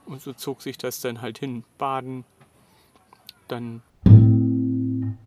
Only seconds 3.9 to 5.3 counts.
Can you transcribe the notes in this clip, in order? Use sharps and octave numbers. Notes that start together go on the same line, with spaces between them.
A2 C4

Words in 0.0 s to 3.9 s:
und so zog sich das dann halt hin. Baden, dann